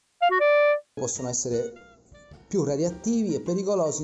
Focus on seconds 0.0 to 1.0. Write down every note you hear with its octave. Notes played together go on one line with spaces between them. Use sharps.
F5
F#4
D5